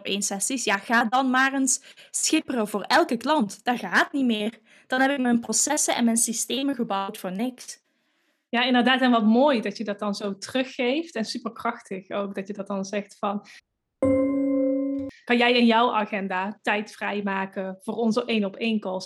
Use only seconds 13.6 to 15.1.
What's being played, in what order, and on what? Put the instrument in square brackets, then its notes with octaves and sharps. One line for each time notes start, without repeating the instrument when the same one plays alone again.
[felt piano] C#4 [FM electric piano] C5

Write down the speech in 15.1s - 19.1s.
Kan jij in jouw agenda tijd vrijmaken voor onze één-op-één calls?